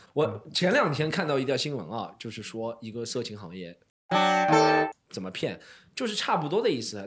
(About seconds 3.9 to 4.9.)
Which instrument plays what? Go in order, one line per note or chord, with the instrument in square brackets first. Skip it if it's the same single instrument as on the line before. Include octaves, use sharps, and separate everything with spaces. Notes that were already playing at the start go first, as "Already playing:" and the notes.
[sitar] F#3 D4 [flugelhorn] G5
[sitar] D#2 A4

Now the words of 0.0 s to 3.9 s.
我前两天看到一条新闻啊，就是说一个色情行业